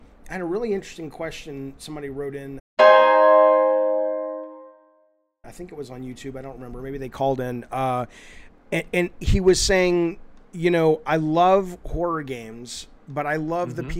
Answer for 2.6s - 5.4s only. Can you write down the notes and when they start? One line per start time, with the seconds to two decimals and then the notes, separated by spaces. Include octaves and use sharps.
2.79 D#4 C5 G#5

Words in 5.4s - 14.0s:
I think it was on YouTube. I don't remember. Maybe they called in. Uh, and, and he was saying, you know, I love horror games, but I love the Mm-hmm.